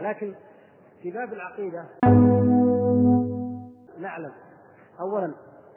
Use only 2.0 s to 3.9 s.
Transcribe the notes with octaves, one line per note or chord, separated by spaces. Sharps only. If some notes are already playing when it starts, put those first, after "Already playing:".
G#2 B3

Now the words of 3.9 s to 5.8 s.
نعلم. اولا